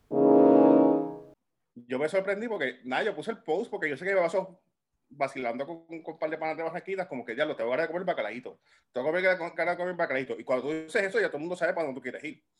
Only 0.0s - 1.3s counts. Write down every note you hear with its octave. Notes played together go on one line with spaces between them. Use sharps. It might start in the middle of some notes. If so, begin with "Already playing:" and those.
C#3 E3 A#3 D#4 G#4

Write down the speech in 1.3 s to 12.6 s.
yo me sorprendí porque, nada, yo puse el post porque yo sé que me paso vacilando con, con un par de panas de barranquitas, como que ya lo tengo ganas de comer bacalaíto. Tengo ganas de comer bacalaíto. Y cuando tú dices eso, ya todo el mundo sabe para dónde tú quieres ir.